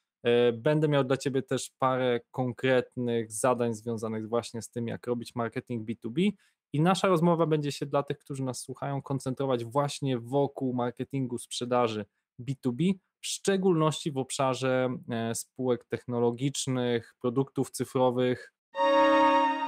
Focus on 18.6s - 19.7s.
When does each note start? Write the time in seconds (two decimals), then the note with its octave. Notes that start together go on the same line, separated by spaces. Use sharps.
18.77 C#4 D#4 C#5 A#5